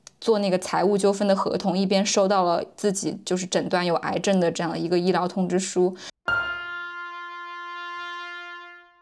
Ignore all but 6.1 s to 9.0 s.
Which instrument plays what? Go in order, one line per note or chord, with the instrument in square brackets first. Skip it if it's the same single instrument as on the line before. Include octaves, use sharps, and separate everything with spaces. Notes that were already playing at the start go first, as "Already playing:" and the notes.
[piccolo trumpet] F4 [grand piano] F6